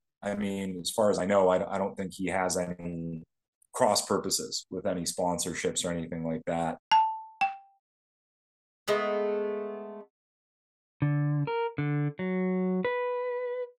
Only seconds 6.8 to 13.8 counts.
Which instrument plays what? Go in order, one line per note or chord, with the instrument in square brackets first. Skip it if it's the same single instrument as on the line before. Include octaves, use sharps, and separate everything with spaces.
[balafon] A5
G5
[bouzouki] G#3 A3 B3
[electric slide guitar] D3
A#4
D3
F#3
B4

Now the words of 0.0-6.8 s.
I mean, as far as I know, I, I don't think he has any cross purposes with any sponsorships or anything like that.